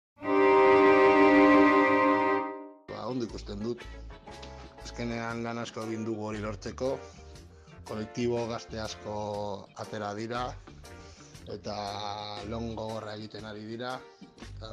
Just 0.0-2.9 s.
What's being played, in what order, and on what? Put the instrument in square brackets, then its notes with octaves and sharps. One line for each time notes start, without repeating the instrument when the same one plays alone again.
[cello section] D4 D#4 G4 C5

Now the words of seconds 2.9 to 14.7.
ba, ondo ikusten dut. Azkenean lan asko egin dugu hori lortzeko, kolektibo gazte asko atera dira, eta lon gogorra egiten ari dira, eta